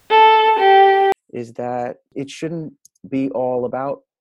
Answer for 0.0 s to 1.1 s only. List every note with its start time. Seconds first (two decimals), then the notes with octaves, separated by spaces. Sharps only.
0.10 A4
0.59 G4